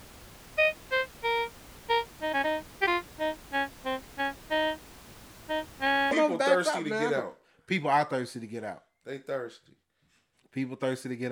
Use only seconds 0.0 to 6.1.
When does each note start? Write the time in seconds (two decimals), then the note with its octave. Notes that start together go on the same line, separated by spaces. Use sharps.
0.59 D#5
0.92 C5
1.24 A#4
1.90 A#4
2.22 D#4
2.34 C#4
2.44 D#4
2.82 G4
2.87 F4
3.20 D#4
3.53 C#4
3.86 C4
4.19 C#4
4.51 D#4
5.50 D#4
5.82 C#4